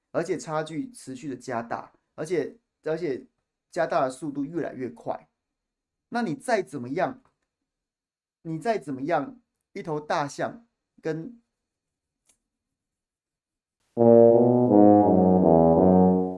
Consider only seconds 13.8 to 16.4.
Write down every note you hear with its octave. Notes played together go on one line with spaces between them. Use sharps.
A#2
B2
G#2
F#2
E2
F#2